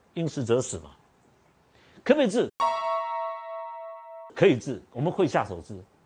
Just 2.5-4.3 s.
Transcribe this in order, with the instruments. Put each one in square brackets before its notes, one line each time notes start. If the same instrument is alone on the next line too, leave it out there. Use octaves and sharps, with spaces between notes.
[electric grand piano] E5 A#5 C#6